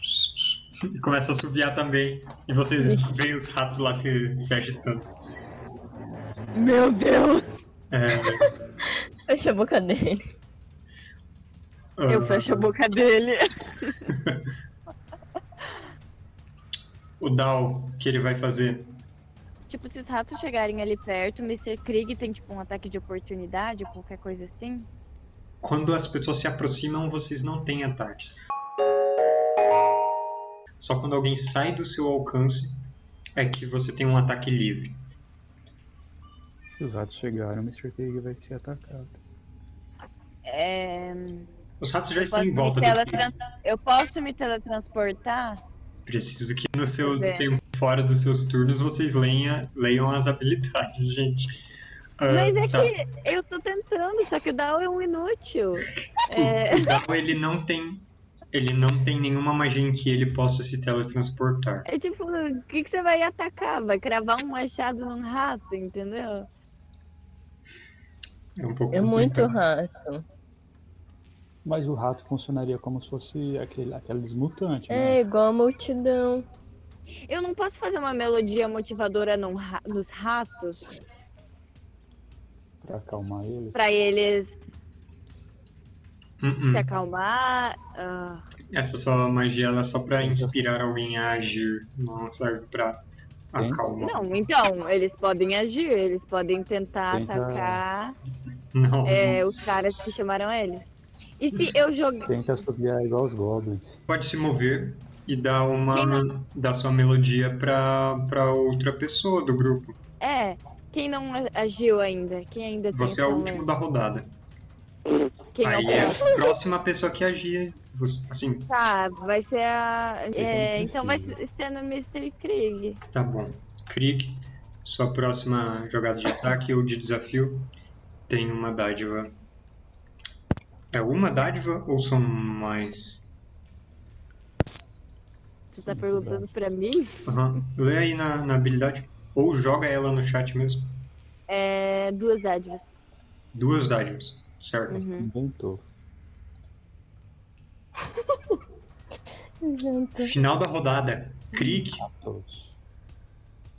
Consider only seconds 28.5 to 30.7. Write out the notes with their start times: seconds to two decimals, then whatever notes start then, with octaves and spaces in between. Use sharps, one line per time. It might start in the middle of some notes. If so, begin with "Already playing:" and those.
Already playing: G#5 C#6
28.78 G#4 C#5 F#5
29.18 A#4 D#5 F#5
29.57 G#4 D#5 F#5 G#5
29.71 A#5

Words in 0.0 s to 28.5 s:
e começa a assobiar também. E vocês veem os ratos lá se, se agitando. Meu Deus! É, Fecha a boca dele. Eu ah, fecho a boca dele. O Dal, que ele vai fazer? Tipo, se os ratos chegarem ali perto, o Mr. Krieg tem tipo um ataque de oportunidade ou qualquer coisa assim? Quando as pessoas se aproximam, vocês não têm ataques.